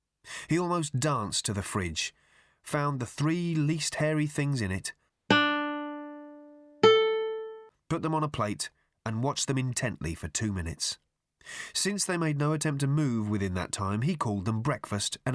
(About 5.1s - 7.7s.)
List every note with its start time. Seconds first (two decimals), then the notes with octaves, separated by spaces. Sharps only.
5.30 D4
6.83 A4